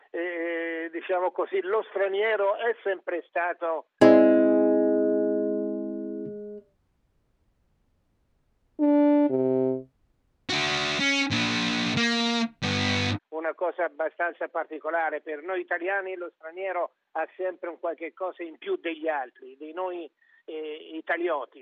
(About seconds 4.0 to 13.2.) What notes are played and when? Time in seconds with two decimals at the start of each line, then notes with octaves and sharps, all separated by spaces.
4.01 G#3 C4 E4 G#4
8.80 D4
9.29 C3
10.49 D4 F#4
11.00 C#4
11.32 A#2 D4
11.97 A#3
12.63 G2 B3